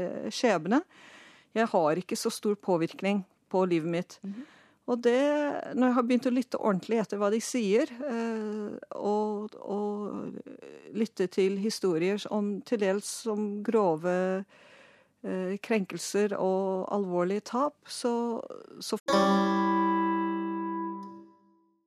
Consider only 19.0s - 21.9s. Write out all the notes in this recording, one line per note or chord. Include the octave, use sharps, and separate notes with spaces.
G3 C#4 E4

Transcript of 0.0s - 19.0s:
eh, skjebne. Jeg har ikke så stor påvirkning på livet mitt. Mm -hmm. Og det, når jeg har begynt å lytte ordentlig etter hva de sier, eh, og, og lytte til historier om til dels som grove eh, krenkelser og alvorlige tap, så, så,